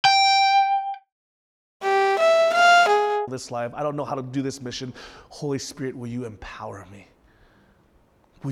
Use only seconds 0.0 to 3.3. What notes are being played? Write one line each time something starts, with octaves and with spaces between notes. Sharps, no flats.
G5
G4
E5
F5
G#4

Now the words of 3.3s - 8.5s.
this life, I don't know how to do this mission, Holy Spirit, will you empower me? Will